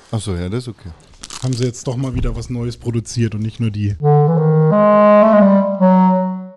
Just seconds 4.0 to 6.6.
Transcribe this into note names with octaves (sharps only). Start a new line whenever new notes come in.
D3
E3
D#3
G#3
A3
G#3
G3
F#3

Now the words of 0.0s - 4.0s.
Achso, ja, das ist okay. Haben sie jetzt doch mal wieder was Neues produziert und nicht nur die.